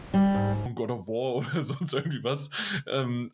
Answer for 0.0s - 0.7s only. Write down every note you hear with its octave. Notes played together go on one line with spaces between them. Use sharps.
G3
G#2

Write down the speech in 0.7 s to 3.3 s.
ein God of War oder sonst irgendwie was ähm,